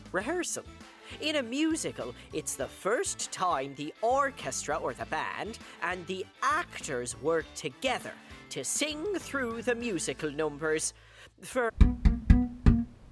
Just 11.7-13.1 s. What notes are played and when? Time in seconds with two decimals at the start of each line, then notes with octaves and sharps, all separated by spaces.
11.81 B3
12.05 A#3
12.30 B3
12.66 A#3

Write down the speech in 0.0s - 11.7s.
rehearsal. In a musical, it's the first time the orchestra or the band and the actors work together to sing through the musical numbers. For